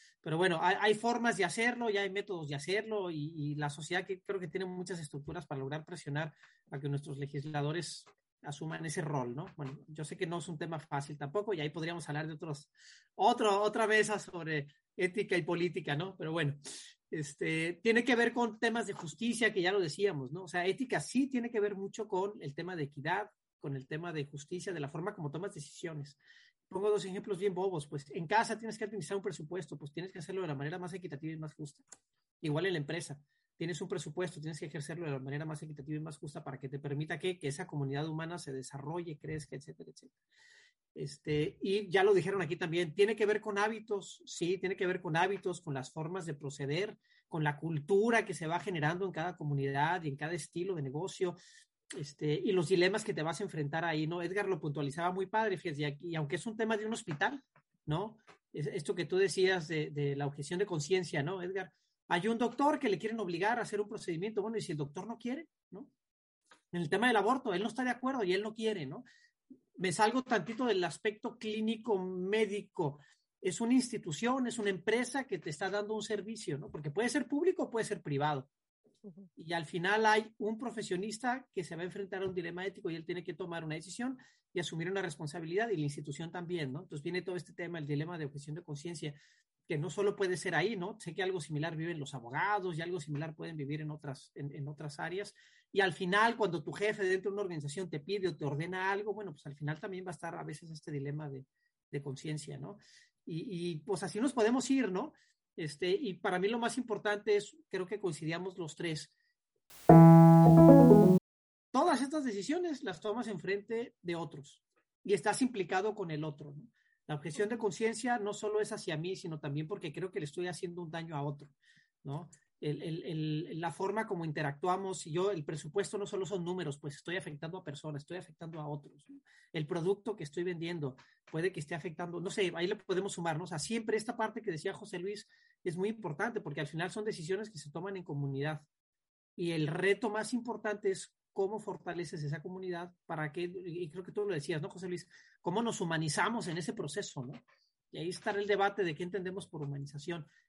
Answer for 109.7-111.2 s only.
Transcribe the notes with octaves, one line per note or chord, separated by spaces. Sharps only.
E3
E3
E4
C#4
B3
G#3
F#3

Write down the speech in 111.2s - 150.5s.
todas estas decisiones las tomas en frente de otros y estás implicado con el otro. La objeción de conciencia no solo es hacia mí, sino también porque creo que le estoy haciendo un daño a otro, ¿no? La forma como interactuamos y yo, el presupuesto no solo son números, pues estoy afectando a personas, estoy afectando a otros. El producto que estoy vendiendo puede que esté afectando, no sé, ahí le podemos sumarnos. a siempre esta parte que decía José Luis es muy importante porque al final son decisiones que se toman en comunidad. Y el reto más importante es cómo fortaleces esa comunidad para que, y creo que tú lo decías, ¿no, José Luis? Cómo nos humanizamos en ese proceso, ¿no? Y ahí está el debate de qué entendemos por humanización.